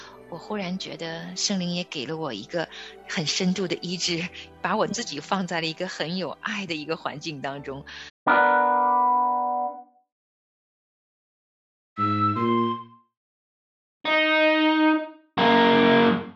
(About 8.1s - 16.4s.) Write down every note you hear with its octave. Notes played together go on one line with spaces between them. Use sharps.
B3 D4 A#4
G#2 E6
A#2 C6
D#4
F#2 A#3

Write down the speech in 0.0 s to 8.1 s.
我忽然觉得圣灵也给了我一个很深度的医治，把我自己放在了一个很有爱的一个环境当中。